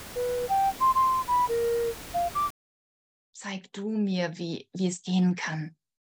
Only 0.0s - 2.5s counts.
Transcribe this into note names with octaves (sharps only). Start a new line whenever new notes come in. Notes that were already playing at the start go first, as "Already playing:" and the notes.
B4
G5
C6
C6
B5
A#4
F5
D6